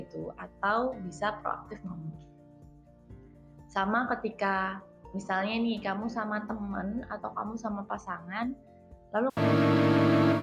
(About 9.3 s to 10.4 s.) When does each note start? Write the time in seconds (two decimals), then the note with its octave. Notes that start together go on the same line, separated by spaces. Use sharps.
9.37 A2 D#3 A#3 C#4 D4 E4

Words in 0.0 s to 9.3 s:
itu atau bisa proaktif ngomong? Sama ketika misalnya nih kamu sama teman atau kamu sama pasangan, lalu